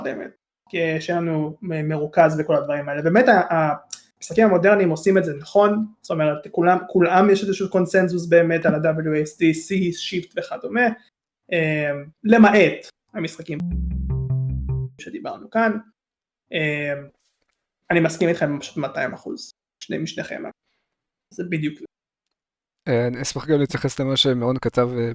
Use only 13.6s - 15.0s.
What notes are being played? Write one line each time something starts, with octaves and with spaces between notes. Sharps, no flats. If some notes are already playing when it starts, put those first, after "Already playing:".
Already playing: F3
C2
C2
C3
C3
C2
C3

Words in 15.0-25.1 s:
שדיברנו כאן. אה, אני מסכים איתכם פשוט 200 אחוז, שני משניכם, זה בדיוק זה. אה, אני אשמח גם להתייחס למה שמרון כתב אה,